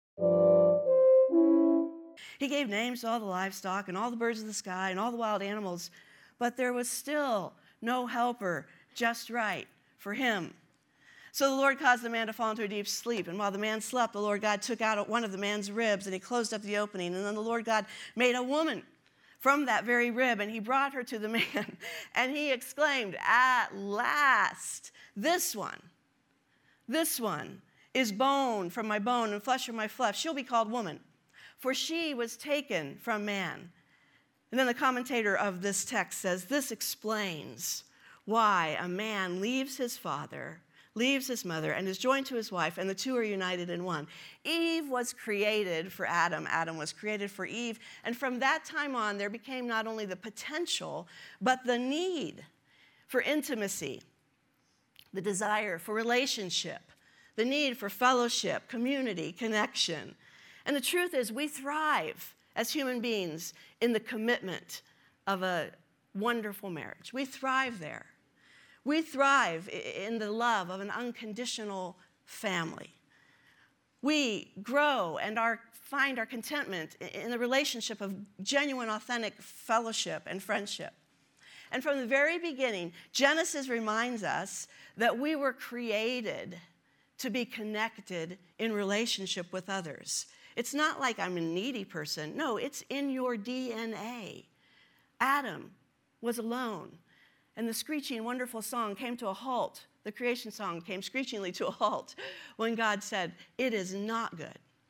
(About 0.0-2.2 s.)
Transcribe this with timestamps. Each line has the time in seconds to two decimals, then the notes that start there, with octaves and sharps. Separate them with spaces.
0.20 G2 F3 G4 B4 D5
0.87 C5
1.31 C#4 E4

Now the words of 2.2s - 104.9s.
He gave names to all the livestock and all the birds of the sky and all the wild animals, but there was still no helper just right for him. So the Lord caused the man to fall into a deep sleep. And while the man slept, the Lord God took out one of the man's ribs and he closed up the opening. And then the Lord God made a woman from that very rib, and he brought her to the man. And he exclaimed, At last, this one, this one is bone from my bone and flesh from my flesh. She'll be called woman, for she was taken from man. And then the commentator of this text says, This explains why a man leaves his father leaves his mother and is joined to his wife, and the two are united in one. Eve was created for Adam, Adam was created for Eve. And from that time on, there became not only the potential, but the need for intimacy, the desire for relationship, the need for fellowship, community, connection. And the truth is, we thrive as human beings in the commitment of a wonderful marriage. We thrive there. We thrive in the love of an unconditional family. We grow and our, find our contentment in the relationship of genuine, authentic fellowship and friendship. And from the very beginning, Genesis reminds us that we were created to be connected in relationship with others. It's not like I'm a needy person. No, it's in your DNA. Adam was alone. And the screeching, wonderful song came to a halt. The creation song came screechingly to a halt when God said, It is not good